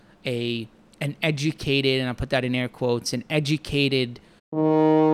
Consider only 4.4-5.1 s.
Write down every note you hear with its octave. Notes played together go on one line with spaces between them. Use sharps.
D#3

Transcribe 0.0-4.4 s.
a an educated, and I put that in air quotes, an educated